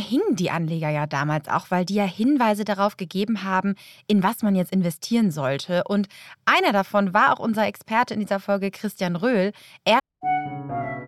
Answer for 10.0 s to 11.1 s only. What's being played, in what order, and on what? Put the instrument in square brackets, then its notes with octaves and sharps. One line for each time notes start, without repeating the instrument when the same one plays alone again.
[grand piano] D3 [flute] F#5
[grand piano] C#3
[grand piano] B2 [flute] F5
[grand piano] B2 [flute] E5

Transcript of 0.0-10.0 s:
hingen die Anleger ja damals auch, weil die ja Hinweise darauf gegeben haben, in was man jetzt investieren sollte. Und einer davon war auch unser Experte in dieser Folge, Christian Röhl. Er